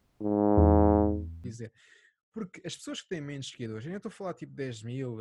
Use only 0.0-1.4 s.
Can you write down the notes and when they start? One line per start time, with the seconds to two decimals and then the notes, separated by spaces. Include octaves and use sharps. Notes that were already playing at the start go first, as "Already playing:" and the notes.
0.22 G#2
0.57 E2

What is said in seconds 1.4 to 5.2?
dizer. Porque as pessoas que têm menos seguidores, eu nem estou a falar tipo 10 mil,